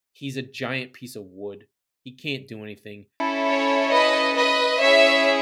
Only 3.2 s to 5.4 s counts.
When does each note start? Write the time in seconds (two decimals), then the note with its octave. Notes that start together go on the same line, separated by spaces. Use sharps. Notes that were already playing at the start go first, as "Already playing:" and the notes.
Already playing: C#4 E4 A4
3.48 C#5
3.93 B4 D#5
4.37 B4 D#5
4.81 C#4 E4 G#4 C#5 E5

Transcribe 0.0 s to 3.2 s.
he's a giant piece of wood. He can't do anything.